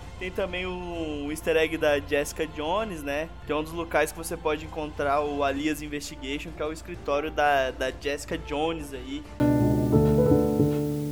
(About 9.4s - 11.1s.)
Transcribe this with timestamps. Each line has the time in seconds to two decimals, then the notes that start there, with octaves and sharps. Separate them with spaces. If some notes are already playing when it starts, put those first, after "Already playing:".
Already playing: C#2 B2 D4
9.60 C#2 B2
9.92 D2 D3 A4
10.18 B4
10.26 D2 A4
10.31 D3
10.59 D3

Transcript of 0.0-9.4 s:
Tem também o easter egg da Jessica Jones, né? Tem um dos locais que você pode encontrar o Alias Investigation, que é o escritório da, da Jessica Jones aí.